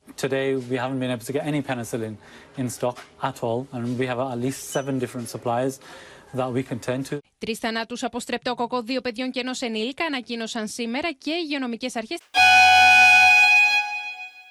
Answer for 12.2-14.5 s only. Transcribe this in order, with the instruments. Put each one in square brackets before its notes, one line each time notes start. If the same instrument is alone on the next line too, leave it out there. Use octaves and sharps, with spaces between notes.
[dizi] F#5 [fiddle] G#5